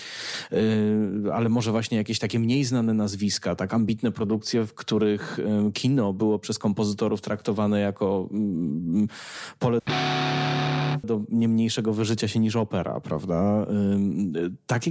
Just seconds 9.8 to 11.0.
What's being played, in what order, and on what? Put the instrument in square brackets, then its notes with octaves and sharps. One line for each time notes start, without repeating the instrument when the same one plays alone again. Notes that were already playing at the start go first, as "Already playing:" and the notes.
[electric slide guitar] D3 C4 F#4 G#4 E5 F#5